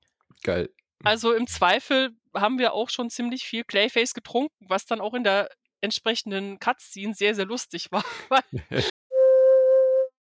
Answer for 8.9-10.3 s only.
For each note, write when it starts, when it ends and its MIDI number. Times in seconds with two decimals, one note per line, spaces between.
9.12 10.01 72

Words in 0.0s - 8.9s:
Geil. Also im Zweifel haben wir auch schon ziemlich viel Clayface getrunken, was dann auch in der entsprechenden Cutscene sehr, sehr lustig war, weil